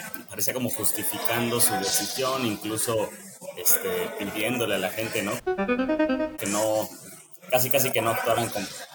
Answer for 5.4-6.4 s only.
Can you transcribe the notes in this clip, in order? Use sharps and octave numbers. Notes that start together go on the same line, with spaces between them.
F#4
G3
B3
C4
D#4
D#4
C4
D#4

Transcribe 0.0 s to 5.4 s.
parecía como justificando su decisión, incluso este, pidiéndole a la gente, ¿no?